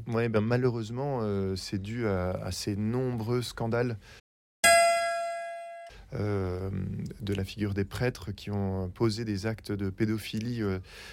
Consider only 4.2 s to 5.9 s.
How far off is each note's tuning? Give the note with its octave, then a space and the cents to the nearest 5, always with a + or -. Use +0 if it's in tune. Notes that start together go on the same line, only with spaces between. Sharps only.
F5 -45 G#5 -20